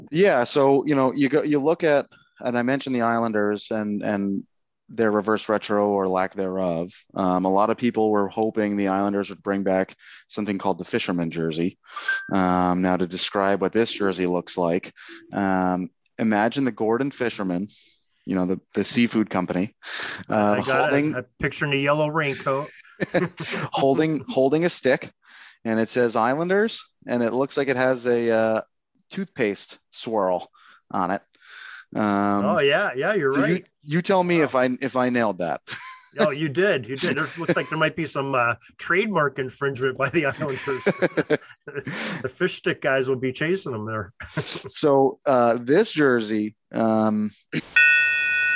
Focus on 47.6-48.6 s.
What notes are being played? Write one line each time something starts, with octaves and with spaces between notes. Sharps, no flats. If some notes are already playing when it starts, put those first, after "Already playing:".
F#6 A#6 D#7 E7